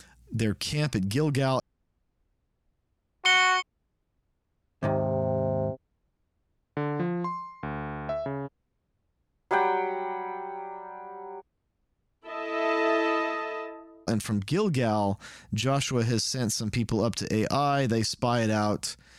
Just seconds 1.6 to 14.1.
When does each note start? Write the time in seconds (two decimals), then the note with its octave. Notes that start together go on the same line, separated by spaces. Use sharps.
3.25 F#4 C#6 C#7 G7
4.83 D#2 G#2 C3 D#3
6.77 D3
6.99 F3
7.24 C6
7.63 D2
8.09 E5
8.26 C#3
9.51 F#3 G3 F#5 G5
12.28 E4 A4 D#5 E5 A5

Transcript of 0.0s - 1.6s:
their camp at Gilgal.